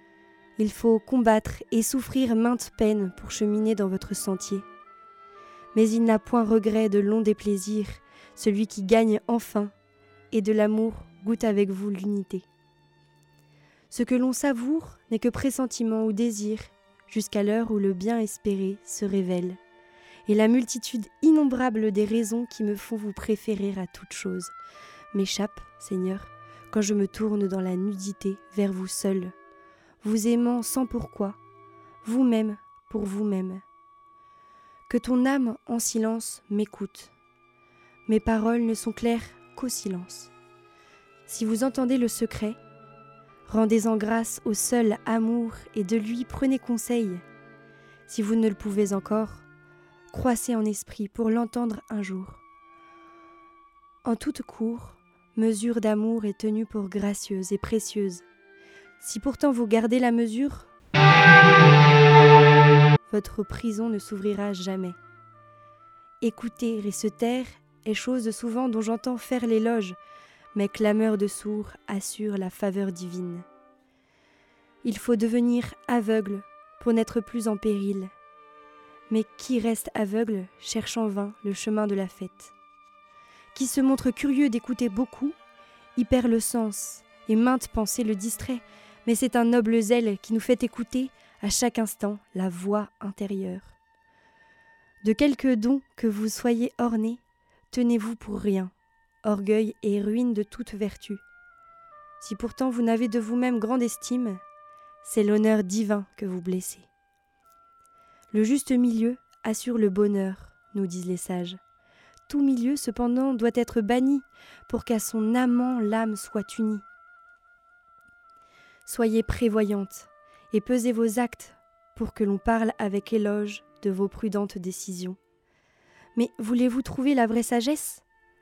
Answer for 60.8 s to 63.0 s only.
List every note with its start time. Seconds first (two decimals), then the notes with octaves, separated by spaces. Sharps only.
60.94 D3 G4
61.11 E3
61.27 E3
61.43 E3
61.59 D3 A4